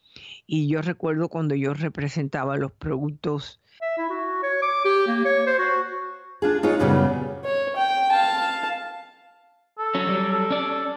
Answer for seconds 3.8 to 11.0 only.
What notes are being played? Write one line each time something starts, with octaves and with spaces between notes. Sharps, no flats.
E5
E4
F#4
C#5
D6
G4
A#3
C#5
C5
F#4
D4 F4 G#4
D#4 F4 G#4 C#5
F#2 A#2 C#3 F#3 G3 B3
C#5
G5
F5 A5
A4
F#3 C#4
F#3 G3
A4
C#4 D5